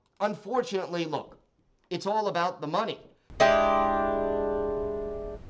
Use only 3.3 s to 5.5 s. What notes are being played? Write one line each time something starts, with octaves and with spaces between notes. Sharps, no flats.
G#3 D4 E4 G4